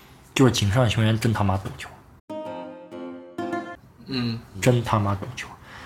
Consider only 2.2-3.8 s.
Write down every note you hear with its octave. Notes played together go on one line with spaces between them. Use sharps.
D#4
F2 F3
F2 F3
F2 F3 F4
F4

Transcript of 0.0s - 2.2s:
就是井上雄彦真他妈懂球。